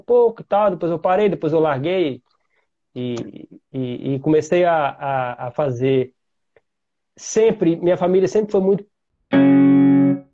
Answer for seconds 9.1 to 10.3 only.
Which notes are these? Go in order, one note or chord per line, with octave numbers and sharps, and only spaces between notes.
C#3 F#3 C#4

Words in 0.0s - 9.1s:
um pouco e tal, depois eu parei, depois eu larguei e, e, e comecei a, a, a, fazer sempre, minha família sempre foi muito